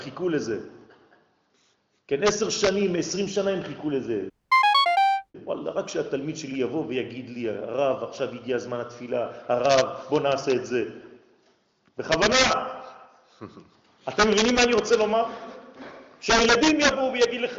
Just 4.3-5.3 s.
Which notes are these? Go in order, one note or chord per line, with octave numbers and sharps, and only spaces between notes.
C6
G#5
C#6
F5
G5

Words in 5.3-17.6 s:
וואלה, רק שהתלמיד שלי יבוא ויגיד לי, הרב, עכשיו הגיע הזמן התפילה, הרב, בוא נעשה את זה. בכוונה. אתם מבינים מה אני רוצה לומר? שהילדים יבואו ויגיד לך,